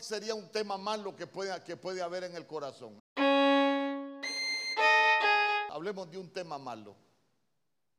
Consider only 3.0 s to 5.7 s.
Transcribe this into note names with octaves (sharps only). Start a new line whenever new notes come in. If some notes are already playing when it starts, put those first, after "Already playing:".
C#4
C7
A4 D#5
G#4